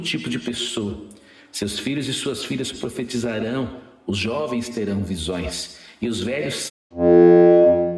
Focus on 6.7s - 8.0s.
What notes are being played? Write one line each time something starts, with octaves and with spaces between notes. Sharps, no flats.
F2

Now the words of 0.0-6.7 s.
tipo de pessoa. Seus filhos e suas filhas profetizarão, os jovens terão visões e os velhos